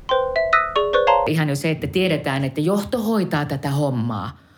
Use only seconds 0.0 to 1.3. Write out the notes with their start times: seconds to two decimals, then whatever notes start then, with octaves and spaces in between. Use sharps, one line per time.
0.09 B4 C5 G5 C6
0.36 E5
0.53 D#6 E6 F#6 A#6 B6 D#7
0.76 G#4 D5 C#6
0.93 B4 C5 D5 C#6 F#6
1.07 C#5 F5 A5 A#5 C6